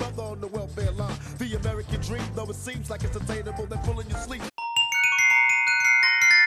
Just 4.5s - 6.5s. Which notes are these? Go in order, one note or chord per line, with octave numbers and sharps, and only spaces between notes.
A#5
A#5 F7
F#6 C#7
D#7
C#6
C7
A#5 C#7
A#5 D#7
F#6 D#7
C#7
F6 C7
C6 A#6
F6 C7
A6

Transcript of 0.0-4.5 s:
smother on the welfare line. The American dream, though it seems like it's attainable, they're pulling your sleep.